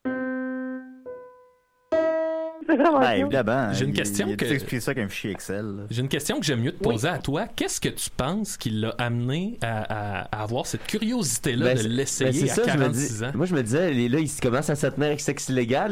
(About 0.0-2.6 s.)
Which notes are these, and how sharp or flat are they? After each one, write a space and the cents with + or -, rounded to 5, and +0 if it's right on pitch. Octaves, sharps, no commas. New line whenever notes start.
C4 -25
B4 +20
E4 -45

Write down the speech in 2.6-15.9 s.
C'est vraiment Ben, évidemment. J'ai une il- question il que- expliqué ça comme fichier Excel. J'ai une question que j'aime mieux te poser à toi. Qu'est-ce que tu penses qui l'a amené à, à- à avoir cette curiosité-là Ben, de c'est- ben, l'essayer c'est à ça, je me 46 dis- ans? Moi, je me disais, là, il commence à se tenir avec sexe illégal.